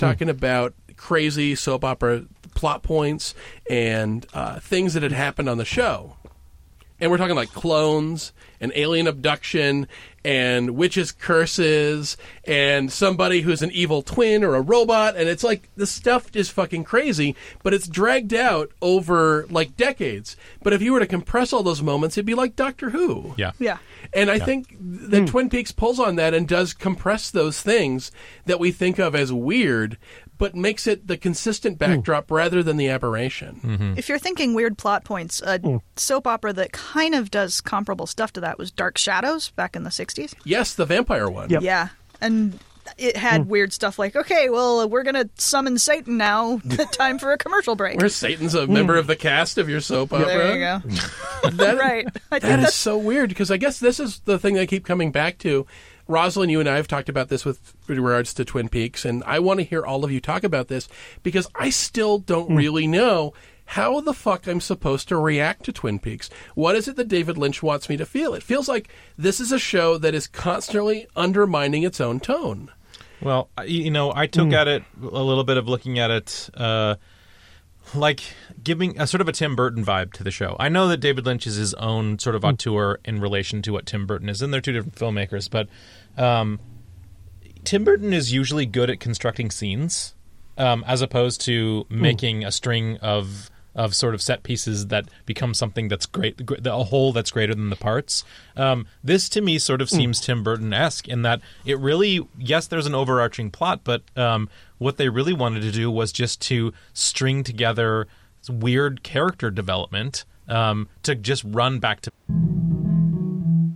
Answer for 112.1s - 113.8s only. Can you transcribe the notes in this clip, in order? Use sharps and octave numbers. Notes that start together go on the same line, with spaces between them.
B1 A#2 E3 G#3
D#3 F#3
E3
D#3 F#3
E3 G#3
D#3 F#3
E3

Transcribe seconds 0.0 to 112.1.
talking about crazy soap opera plot points and uh, things that had happened on the show. And we're talking like clones and alien abduction and witches' curses and somebody who's an evil twin or a robot. And it's like the stuff is fucking crazy, but it's dragged out over like decades. But if you were to compress all those moments, it'd be like Doctor Who. Yeah. Yeah. And I think that hmm. Twin Peaks pulls on that and does compress those things that we think of as weird, but makes it the consistent hmm. backdrop rather than the aberration. Mm-hmm. If you're thinking weird plot points, a hmm. soap opera that kind of does comparable stuff to that was Dark Shadows back in the 60s. Yes, the vampire one. Yep. Yeah. And it had hmm. weird stuff like, okay, well, we're going to summon Satan now. Time for a commercial break. Where Satan's a hmm. member of the cast of your soap opera. there you go. That- right. I That is that's so weird because I guess this is the thing I keep coming back to. Rosalind, you and I have talked about this with regards to Twin Peaks, and I want to hear all of you talk about this because I still don't hmm. really know how the fuck I'm supposed to react to Twin Peaks. What is it that David Lynch wants me to feel? It feels like this is a show that is constantly undermining its own tone. Well, you know, I took at it a little bit of looking at it uh, like giving a sort of a Tim Burton vibe to the show. I know that David Lynch is his own sort of auteur in relation to what Tim Burton is, and they're two different filmmakers, but um, Tim Burton is usually good at constructing scenes um, as opposed to making a string of of sort of set pieces that become something that's great, a whole that's greater than the parts. Um, this to me sort of seems Tim Burton esque in that it really, yes, there's an overarching plot, but um, what they really wanted to do was just to string together weird character development um, to just run back to